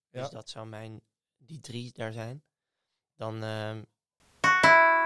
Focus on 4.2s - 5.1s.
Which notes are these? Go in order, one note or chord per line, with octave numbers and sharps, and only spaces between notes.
F#4
E4